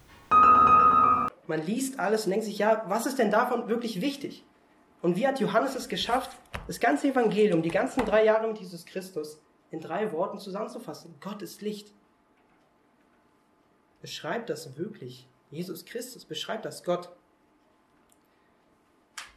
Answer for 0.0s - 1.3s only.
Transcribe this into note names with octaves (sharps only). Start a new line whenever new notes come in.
D#6
E6
D#6
D#6
E6
D#6
D6